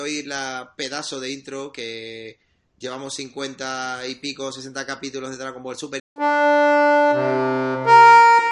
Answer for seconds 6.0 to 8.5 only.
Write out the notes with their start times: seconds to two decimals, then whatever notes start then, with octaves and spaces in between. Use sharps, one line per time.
6.19 D4
7.12 C3
7.86 A#4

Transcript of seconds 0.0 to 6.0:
oír la pedazo de intro que llevamos 50 y pico, 60 capítulos de Dragon Ball Super